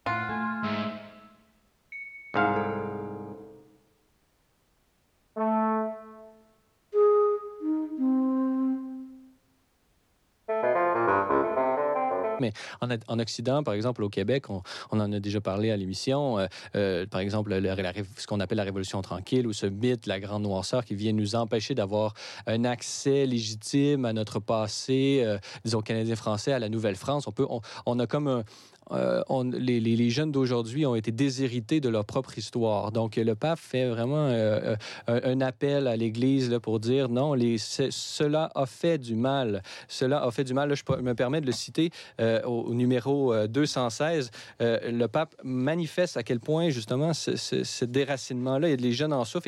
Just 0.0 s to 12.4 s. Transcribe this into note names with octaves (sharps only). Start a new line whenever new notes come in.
A2 F4 F#5
A3 G#5
G#2 E5
C#7
C2 G#2 F5
A4
A3
G#4
D#4
C4
A3
B2
F3
A#2
G2
C#2
A3
C3
D3
C4
F#2
A3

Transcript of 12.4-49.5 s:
Mais en, en Occident, par exemple, au Québec, on, en a déjà parlé à l'émission. par exemple, le- la rév- ce qu'on appelle la Révolution tranquille ou ce mythe la grande noirceur qui vient nous empêcher d'avoir un accès légitime à notre passé, euh, disons canadien-français, à la Nouvelle-France. On, peut, on, on a comme un, euh, on, les, les, les, jeunes d'aujourd'hui ont été déshérités de leur propre histoire. Donc, le pape fait vraiment euh, un, un, appel à l'Église pour dire non, les, cela a fait du mal. Cela a fait du mal. Là, je me permets de le citer euh, au, numéro 216. le pape manifeste à quel point, justement, ce, ce, ce déracinement-là, les jeunes en souffrent